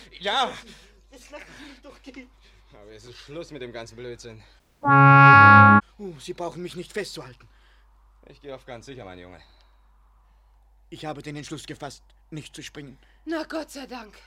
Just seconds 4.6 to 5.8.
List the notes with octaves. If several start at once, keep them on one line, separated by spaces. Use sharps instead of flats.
C#3 C#4
G#2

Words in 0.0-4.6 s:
Ja! Jetzt lassen Sie mich doch gehen. Aber es ist Schluss mit dem ganzen Blödsinn.